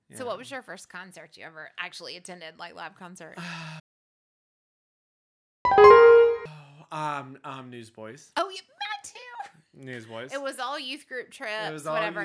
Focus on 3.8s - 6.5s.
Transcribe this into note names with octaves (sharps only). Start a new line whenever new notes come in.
B5
G5
G#4
C6
A#4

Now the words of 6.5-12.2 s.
Um um Newsboys. oh, yeah, mine too. Newsboys. It was all youth group trips, It was all whatever.